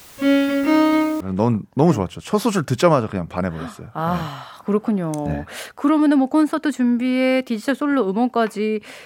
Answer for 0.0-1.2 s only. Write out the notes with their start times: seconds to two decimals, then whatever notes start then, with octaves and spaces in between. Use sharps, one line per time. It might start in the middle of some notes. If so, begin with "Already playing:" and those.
0.20 C#4
0.65 D#4